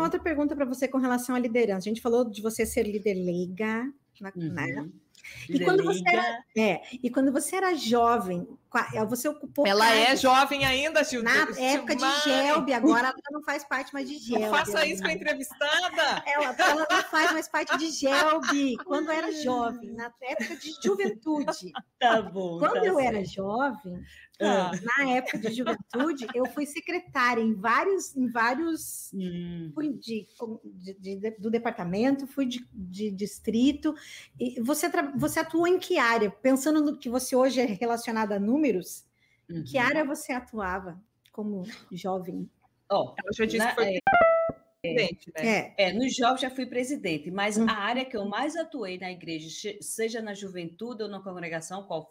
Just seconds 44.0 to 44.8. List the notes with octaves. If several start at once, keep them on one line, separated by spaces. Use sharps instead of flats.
G5
F5
E5